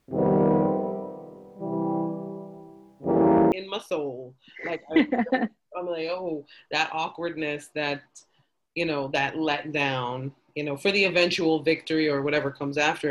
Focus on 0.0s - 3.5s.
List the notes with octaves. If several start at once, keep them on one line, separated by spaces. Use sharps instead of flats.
F2 C3 D#3 G3 B3
C3 E3 G3
F2 C#3 E3 G3 A#3